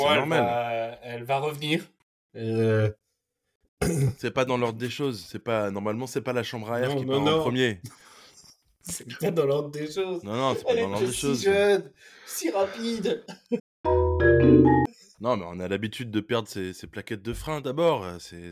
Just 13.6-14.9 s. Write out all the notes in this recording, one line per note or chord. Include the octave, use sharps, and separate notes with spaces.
E2 F#4 B4 D#5 A#5 B5
C3 F4 G4 A#4 D5 G#6
B3 C4 D4 D#4 F#4 A4
G#5 A5 A#6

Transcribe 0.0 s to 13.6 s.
c'est normal. Elle va, elle va revenir. Euh, C'est pas dans l'ordre des choses. C'est pas normalement, c'est pas la chambre à air Non, qui non, part non. en premier. c'est pas dans l'ordre des choses. Non, non, c'est pas Elle dans l'ordre des si choses. jeune, si rapide.